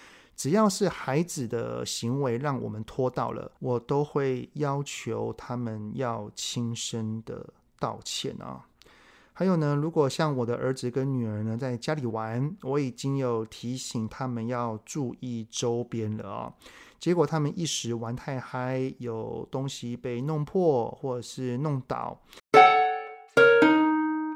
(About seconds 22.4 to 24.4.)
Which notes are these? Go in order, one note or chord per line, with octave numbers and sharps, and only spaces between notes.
A4 C#5 F#5 G5
A#4 C#5
D#4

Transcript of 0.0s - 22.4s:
只要是孩子的行为让我们拖到了，我都会要求他们要亲身的道歉啊。还有呢，如果像我的儿子跟女儿呢，在家里玩，我已经有提醒他们要注意周边了啊。结果他们一时玩太嗨，有东西被弄破或者是弄倒，